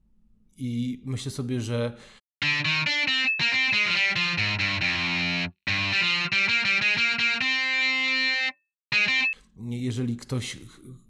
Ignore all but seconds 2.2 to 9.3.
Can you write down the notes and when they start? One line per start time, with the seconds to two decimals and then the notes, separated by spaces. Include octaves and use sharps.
2.43 D3
2.65 D#3
2.87 D4
3.08 C4
3.41 A#3
3.52 C4
3.73 G#3
3.86 F3
3.95 G3
4.16 F3
4.38 G#2
4.60 G2
4.81 F2
5.68 G2
5.92 G3
6.01 F3
6.33 G3
6.49 A#3
6.65 G3
6.82 G#3
6.98 A#3
7.19 A#3
7.41 C4
8.93 G#3
9.08 C4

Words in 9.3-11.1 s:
jeżeli ktoś